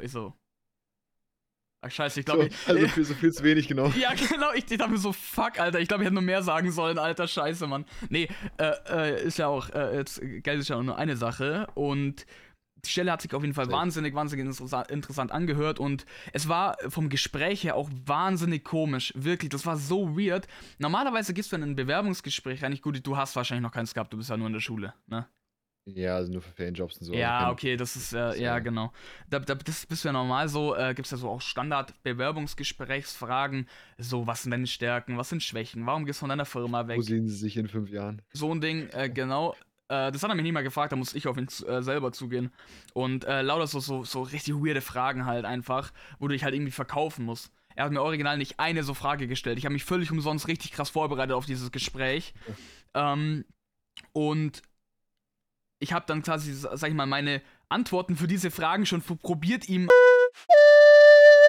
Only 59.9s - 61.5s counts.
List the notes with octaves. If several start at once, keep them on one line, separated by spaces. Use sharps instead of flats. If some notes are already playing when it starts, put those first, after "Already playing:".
Already playing: B4
F5
D5